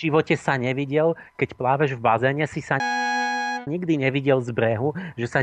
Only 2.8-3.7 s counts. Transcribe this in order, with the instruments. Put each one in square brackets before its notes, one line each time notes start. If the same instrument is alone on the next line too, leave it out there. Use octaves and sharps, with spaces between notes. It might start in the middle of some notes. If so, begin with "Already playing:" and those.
Already playing: [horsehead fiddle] B3 [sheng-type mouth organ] G#5